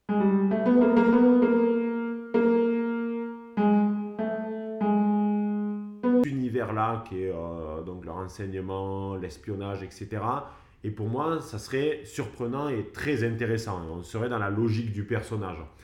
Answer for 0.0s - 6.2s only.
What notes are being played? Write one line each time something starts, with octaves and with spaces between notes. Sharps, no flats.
G#3
G3
A3
B3
A#3
A#3
B3
A#3
A#3
G#3
A3
G#3
B3